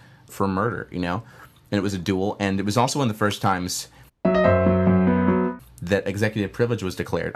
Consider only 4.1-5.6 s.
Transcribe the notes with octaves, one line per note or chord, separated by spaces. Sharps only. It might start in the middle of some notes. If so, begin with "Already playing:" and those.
F#3 E5
D#5
F#2 C5 E5
F#3
F#2
B3
F#3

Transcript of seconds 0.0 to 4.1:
for murder. You know, and it was a duel, and it was also one of the first times